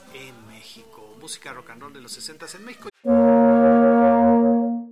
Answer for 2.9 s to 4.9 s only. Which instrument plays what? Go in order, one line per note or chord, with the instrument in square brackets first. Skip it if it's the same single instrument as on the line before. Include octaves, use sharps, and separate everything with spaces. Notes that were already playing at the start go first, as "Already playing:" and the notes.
[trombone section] A#3 [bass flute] C#5